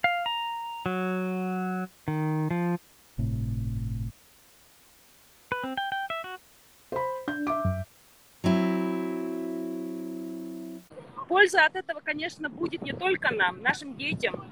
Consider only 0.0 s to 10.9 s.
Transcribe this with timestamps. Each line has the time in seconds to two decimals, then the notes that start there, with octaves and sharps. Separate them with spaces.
0.04 F5
0.26 A#5
0.86 F#3
2.08 D#3
2.51 F3
3.18 G1 A2 C3
5.52 B4
5.64 C4
5.77 G5
5.92 G5
6.10 E5
6.24 F#4
6.92 C5 B5
7.28 D4 G6
7.47 E5 D6
7.65 F#2
8.44 F#3 C4 E4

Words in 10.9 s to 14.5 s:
польза от этого, конечно, будет не только нам, нашим детям,